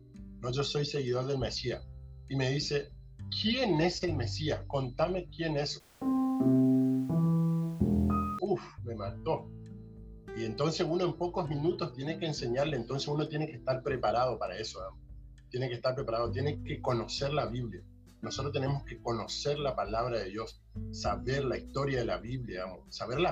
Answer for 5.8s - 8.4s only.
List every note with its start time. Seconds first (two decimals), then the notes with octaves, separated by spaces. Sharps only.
6.01 C4
6.40 C3
7.09 E3
7.80 E1
8.10 D#6